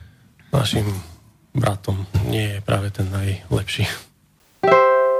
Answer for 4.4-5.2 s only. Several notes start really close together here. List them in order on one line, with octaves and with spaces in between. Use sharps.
G4 E5 C5